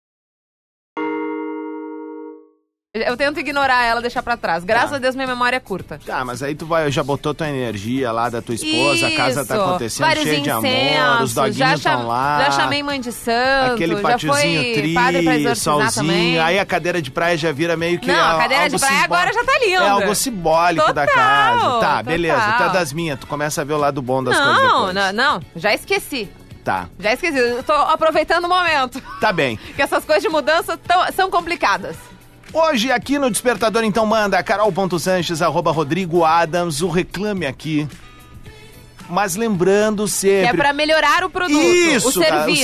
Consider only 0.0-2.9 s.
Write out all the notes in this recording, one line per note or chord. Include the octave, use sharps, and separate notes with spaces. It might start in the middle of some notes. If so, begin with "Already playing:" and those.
D#4 G#4 A#4 A#5 C#6 C7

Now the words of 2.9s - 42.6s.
Eu tento ignorar ela, deixar pra trás. Graças Tá. a Deus minha memória é curta. Tá, mas aí tu vai, já botou tua energia lá da tua esposa, a casa tá Isso. acontecendo Vários cheia de amor, os incensos, doguinhos estão lá. já chamei mãe de santo, Aquele patiozinho foi padre pra tri, exorcizar solzinho, também. aí a cadeira de praia já vira meio que Não, a al- cadeira de praia agora já tá linda. É algo simbólico da Total, casa. Tá, beleza, tu é total. das minhas, tu começa a ver o lado bom das coisas Não, depois. não, não, já esqueci. Tá, Já esqueci. Eu tô aproveitando o momento. tá bem. Que essas coisas de mudança tão- são complicadas. Hoje aqui no Despertador, então, manda carol.sanches, arroba Rodrigo Adams, o Reclame Aqui. Mas lembrando Que sempre... é pra melhorar o produto, Isso, o serviço.